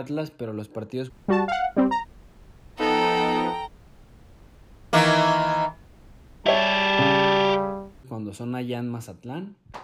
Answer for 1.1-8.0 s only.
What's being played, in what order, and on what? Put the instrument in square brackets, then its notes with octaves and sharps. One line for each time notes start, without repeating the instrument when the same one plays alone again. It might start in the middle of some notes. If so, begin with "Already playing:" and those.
[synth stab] G3 F#4 A5
F5 F#5
G3 C4
A#5
[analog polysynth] F3 B3 D#4 [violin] A4 [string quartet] G5 A#5
[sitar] D#3 E3 A#3
[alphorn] G3 [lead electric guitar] G4 G#4 [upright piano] C#5 E5 [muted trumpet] A5
[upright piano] C#3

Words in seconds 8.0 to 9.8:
cuando son allá en Mazatlán,